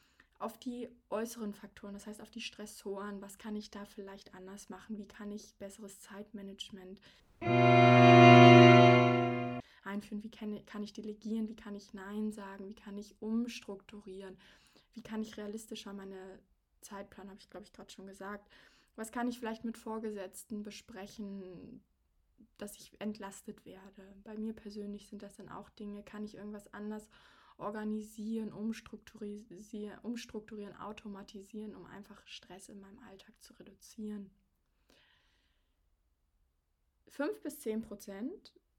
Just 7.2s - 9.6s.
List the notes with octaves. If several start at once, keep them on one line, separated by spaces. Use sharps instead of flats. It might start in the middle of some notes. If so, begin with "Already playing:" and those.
B2 F4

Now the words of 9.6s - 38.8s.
einführen, wie kann, ich delegieren, wie kann ich Nein sagen, wie kann ich umstrukturieren, wie kann ich realistischer meine Zeitplan, habe ich glaube ich gerade schon gesagt, was kann ich vielleicht mit Vorgesetzten besprechen, dass ich entlastet werde. Bei mir persönlich sind das dann auch Dinge, kann ich irgendwas anders organisieren, umstrukturieren, umstrukturieren, automatisieren, um einfach Stress in meinem Alltag zu reduzieren. 5 bis 10 Prozent